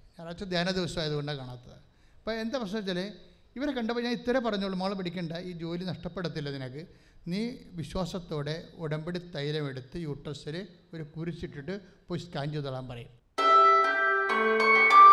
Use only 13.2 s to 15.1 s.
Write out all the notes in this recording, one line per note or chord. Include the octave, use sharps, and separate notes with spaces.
G4 E5
G4
A3 C#6
C#6
G4
D6